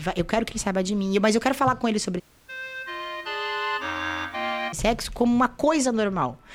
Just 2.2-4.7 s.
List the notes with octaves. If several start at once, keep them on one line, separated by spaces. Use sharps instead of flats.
C5
F4 D#5
G#4 D5 A5 C6 F#6
F2 D#4 C#5 D6
A#3 F4 D#5 G5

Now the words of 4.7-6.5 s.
sexo como uma coisa normal.